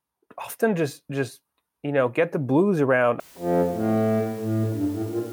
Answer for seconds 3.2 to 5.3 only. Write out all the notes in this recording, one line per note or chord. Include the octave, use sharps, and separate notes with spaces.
F2 F3
A2
A2
G2
A2
A#2